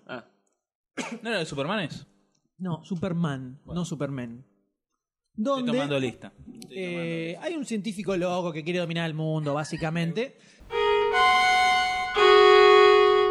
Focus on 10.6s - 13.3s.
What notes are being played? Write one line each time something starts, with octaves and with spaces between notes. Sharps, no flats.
G#4 A#4
F#5 C6
F#4 G#4